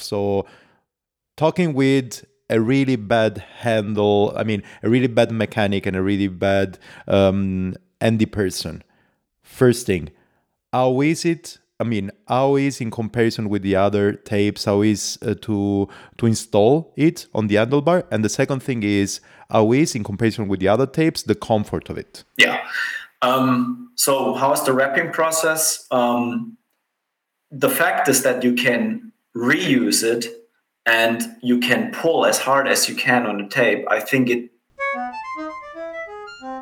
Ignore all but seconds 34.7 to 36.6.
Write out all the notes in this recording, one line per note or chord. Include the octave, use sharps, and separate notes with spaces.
C#5
B3
A5
C6
D#4
C6
D5
E4
E5
G#4
F6
C4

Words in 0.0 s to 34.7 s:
So talking with a really bad handle, I mean, a really bad mechanic and a really bad um, handy person. First thing, how is it? I mean, how is in comparison with the other tapes? How is uh, to to install it on the handlebar? And the second thing is, how is in comparison with the other tapes the comfort of it? Yeah. Um, so, how is the wrapping process? Um, the fact is that you can reuse it and you can pull as hard as you can on the tape, I think it